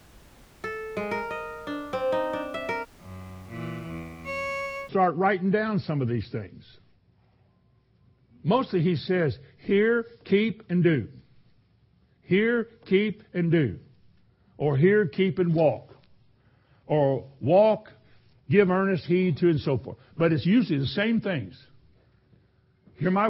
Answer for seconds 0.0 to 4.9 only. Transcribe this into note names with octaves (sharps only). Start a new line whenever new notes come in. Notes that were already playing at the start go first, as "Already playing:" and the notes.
A4
G#3
A#4
D#5
D4
C4
D#4
D4
E5
A#4
F#2
A#2 E3
E2
C#5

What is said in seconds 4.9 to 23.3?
start writing down some of these things. Mostly he says, hear, keep, and do. Hear, keep, and do. Or hear, keep, and walk. Or walk, give earnest heed to, and so forth. But it's usually the same things. Hear my